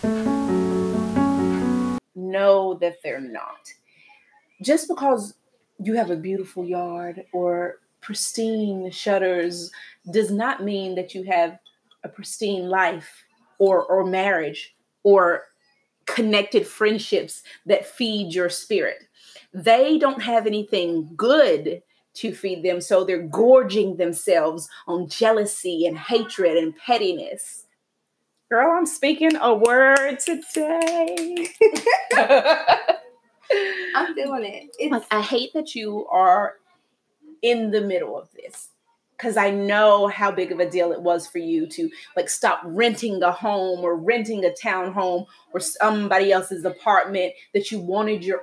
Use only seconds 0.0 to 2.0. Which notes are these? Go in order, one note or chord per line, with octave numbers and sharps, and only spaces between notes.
A3
C#4
F#3
F#3
A3
C#4
F#3
B3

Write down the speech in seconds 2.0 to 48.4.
know that they're not? Just because you have a beautiful yard or pristine shutters does not mean that you have a pristine life or or marriage or connected friendships that feed your spirit. They don't have anything good to feed them, so they're gorging themselves on jealousy and hatred and pettiness. Girl, I'm speaking a word today. I'm feeling it. It's like I hate that you are in the middle of this because I know how big of a deal it was for you to like stop renting a home or renting a townhome or somebody else's apartment that you wanted your